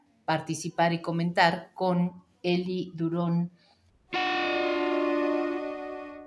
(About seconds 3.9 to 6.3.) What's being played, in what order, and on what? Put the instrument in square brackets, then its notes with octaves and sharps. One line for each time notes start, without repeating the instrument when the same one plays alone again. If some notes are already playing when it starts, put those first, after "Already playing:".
[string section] D4 F#4 D#5 [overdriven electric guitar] F4 F#5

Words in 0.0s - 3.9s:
participar y comentar con Eli Durón